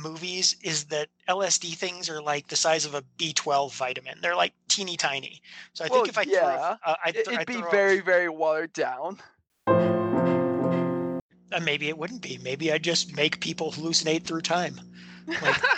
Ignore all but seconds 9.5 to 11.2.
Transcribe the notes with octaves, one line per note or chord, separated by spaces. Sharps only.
A2 F3 C5
C3 F3
C3 F3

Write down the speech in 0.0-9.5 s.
movies is that lsd things are like the size of a b12 vitamin they're like teeny tiny so i Well, think if i yeah. throw, uh, I'd, th- it'd I'd be very very watered down.